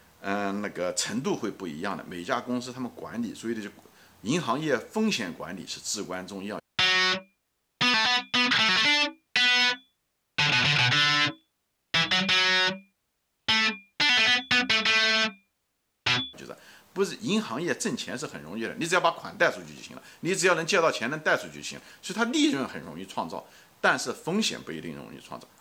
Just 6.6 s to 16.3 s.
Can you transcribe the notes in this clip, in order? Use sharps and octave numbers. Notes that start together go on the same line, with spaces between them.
F#3
B3
A3
B3
B3
A3
F#3
A3
D4
B3
D3
B2
D3
B2
D3
E3
F#3
F#3
A3
D4
B3
A3
B3
B3
A3
A3
B2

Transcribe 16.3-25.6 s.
就是不是银行业挣钱是很容易的，你只要把款贷出去就行了，你只要能借到钱能贷出去就行了。所以它利润很容易创造，但是风险不一定容易创造。